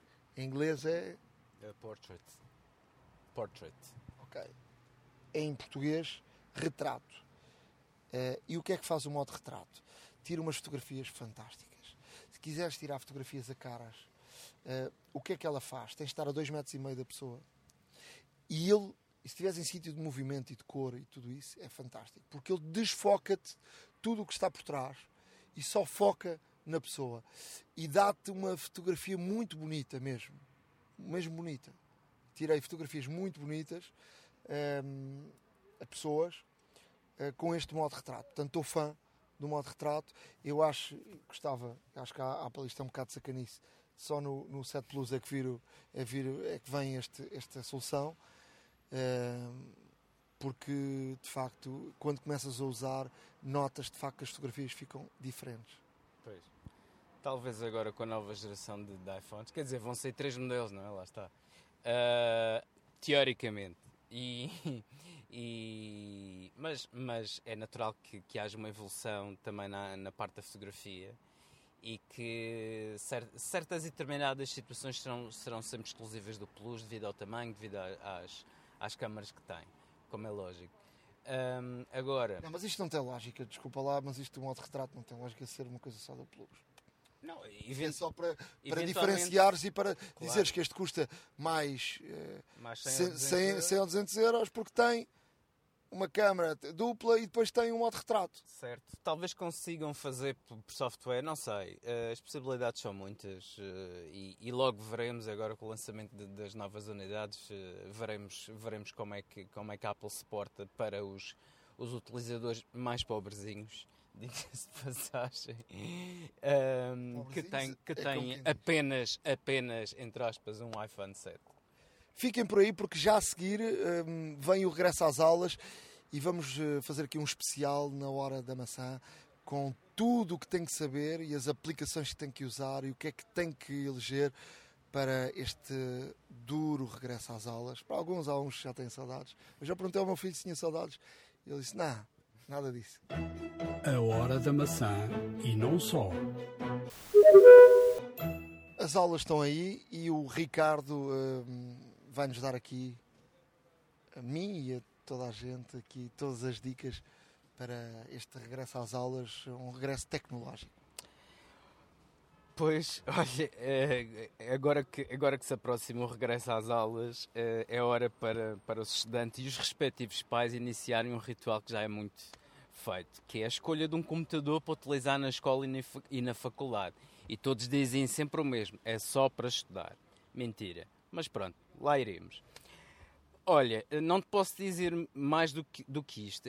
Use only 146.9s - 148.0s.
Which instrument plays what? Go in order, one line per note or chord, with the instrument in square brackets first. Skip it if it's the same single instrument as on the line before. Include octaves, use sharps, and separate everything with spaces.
[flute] G#4
D#5
G4
B4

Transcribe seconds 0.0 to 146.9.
Em inglês é. é portrait. Portrait. Ok. Em português, retrato. Uh, e o que é que faz o modo retrato? Tira umas fotografias fantásticas. Se quiseres tirar fotografias a caras, uh, o que é que ela faz? Tens de estar a dois metros e meio da pessoa. E ele, se estiveres em sítio de movimento e de cor e tudo isso, é fantástico. Porque ele desfoca-te tudo o que está por trás e só foca na pessoa. E dá-te uma fotografia muito bonita mesmo. Mesmo bonita. Tirei fotografias muito bonitas um, ehm, a pessoas uh, com este modo de retrato. Portanto, estou fã do modo retrato. Eu acho, gostava, acho que a Apple isto é um bocado de sacanice. Só no, no 7 Plus é que, viro, é, viro, é que vem este, esta solução. Porque de facto, quando começas a usar, notas de facto que as fotografias ficam diferentes. Pois. Talvez agora com a nova geração de, de iPhones, quer dizer, vão ser três modelos, não é? Lá está. Uh, teoricamente. E, e, mas, mas é natural que, que haja uma evolução também na, na parte da fotografia e que certas e determinadas situações serão, serão sempre exclusivas do Plus devido ao tamanho, devido às, às câmaras que tem, como é lógico. Um, agora. Não, mas isto não tem lógica, desculpa lá, mas isto do modo retrato não tem lógica ser uma coisa só do Plus. Não, event... é só para, para diferenciares e para claro. dizeres que este custa mais, eh, mais 100, 100, 100 ou 200 euros porque tem uma câmera dupla e depois tem um modo retrato. Certo. Talvez consigam fazer por software, não sei. Eh, as possibilidades são muitas eh, e, e logo veremos agora com o lançamento de, das novas unidades, veremos, veremos como, é que, como é que a Apple se porta para os, os utilizadores mais pobrezinhos diga-se de passagem, um, que tem, que é tem apenas, apenas, entre aspas, um iPhone 7. Fiquem por aí porque já a seguir um, vem o regresso às aulas e vamos eh, fazer aqui um especial na hora da maçã com tudo o que tem que saber e as aplicações que tem que usar e o que é que tem que eleger para este duro regresso às aulas. Para alguns, alguns já têm saudades. Eu já perguntei ao meu filho se tinha saudades. Ele disse: Não, nada disso. A hora da maçã e não só.